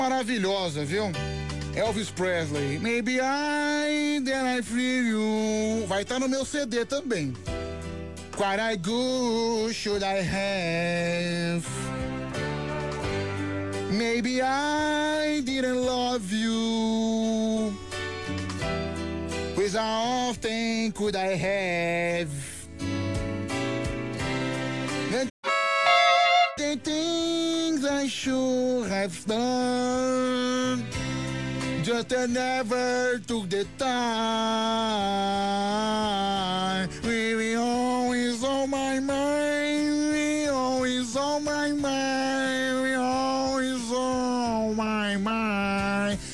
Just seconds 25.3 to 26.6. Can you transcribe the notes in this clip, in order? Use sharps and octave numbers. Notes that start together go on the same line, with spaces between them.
C#5 E5
F5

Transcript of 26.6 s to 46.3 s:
the things I should have done. Just I never took the time. We we always on my mind. We always on my mind. We always on my mind.